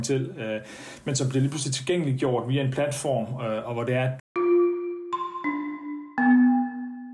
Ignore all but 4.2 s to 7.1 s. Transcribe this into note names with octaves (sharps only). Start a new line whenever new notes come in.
F4
C6
D4
B3